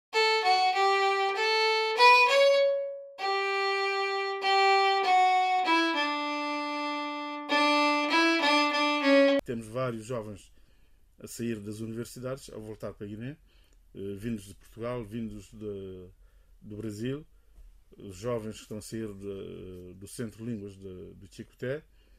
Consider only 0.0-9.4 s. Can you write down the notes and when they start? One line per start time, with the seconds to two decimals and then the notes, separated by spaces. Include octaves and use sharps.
0.13 A4
0.44 F#4
0.74 G4
1.35 A4
1.97 B4
2.28 C#5
3.19 G4
4.42 G4
5.03 F#4
5.65 E4
5.95 D4
7.49 D4
8.10 E4
8.41 D4
8.72 D4
9.02 C#4